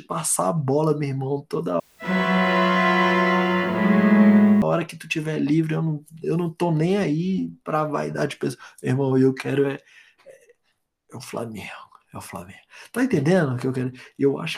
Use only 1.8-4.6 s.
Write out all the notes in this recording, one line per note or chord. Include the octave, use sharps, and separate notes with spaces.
F#3 F4 B4 E5
A2 F#3 G#3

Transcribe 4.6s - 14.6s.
hora que tu tiver livre, eu não, eu não tô nem aí pra vaidade pessoal. Meu irmão, eu quero é, é, é, o Flamengo. É o Flamengo. Tá entendendo o que eu quero? Eu acho